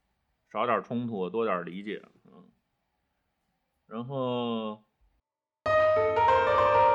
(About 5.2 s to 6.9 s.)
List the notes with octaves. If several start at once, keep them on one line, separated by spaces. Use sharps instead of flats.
D#5
A4
A#4
C5
D5
C5
A#4